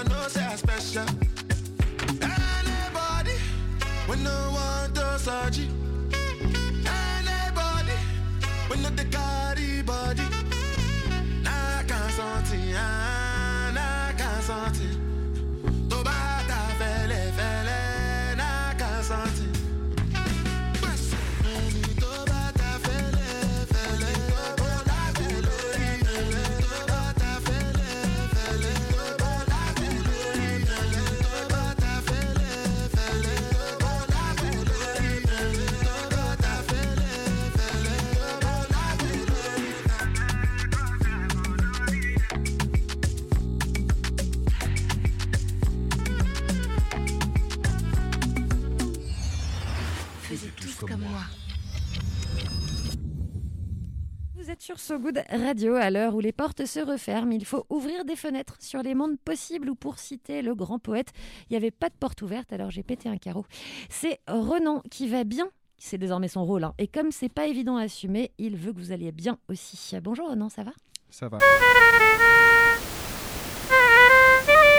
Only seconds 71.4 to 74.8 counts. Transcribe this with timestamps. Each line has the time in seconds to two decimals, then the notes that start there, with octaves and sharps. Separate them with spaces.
71.42 C#5
71.61 B4
71.75 B4
71.80 A#4
71.92 A#4
72.00 A4
72.19 A#4
73.71 C5
73.80 B4
73.88 A#4
73.97 B4
74.10 C5
74.48 D5
74.55 D#5
74.63 D5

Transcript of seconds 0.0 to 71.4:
know say I special. Anybody, we no want to search it. Sur So Good Radio à l'heure où les portes se referment. Il faut ouvrir des fenêtres sur les mondes possibles ou pour citer le grand poète, il n'y avait pas de porte ouverte alors j'ai pété un carreau. C'est Renan qui va bien. C'est désormais son rôle. hein. Et comme c'est pas évident à assumer, il veut que vous alliez bien aussi. Bonjour Renan, ça va? Ça va,